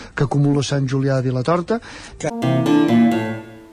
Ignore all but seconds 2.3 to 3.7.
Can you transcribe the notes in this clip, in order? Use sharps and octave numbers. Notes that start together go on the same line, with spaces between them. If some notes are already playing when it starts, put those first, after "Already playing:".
Already playing: A#3
C3 E3
D3 E4
A#2 E4
A2 E4